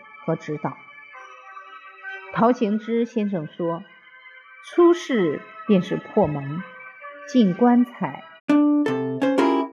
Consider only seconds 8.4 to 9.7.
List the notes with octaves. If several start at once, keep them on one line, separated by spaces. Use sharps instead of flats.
D4
C3 A4
C#4 C5
C#4 E4 F4 G4 G#4 A#4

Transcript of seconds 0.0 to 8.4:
和指导。陶行知先生说。出世便是破门，进棺材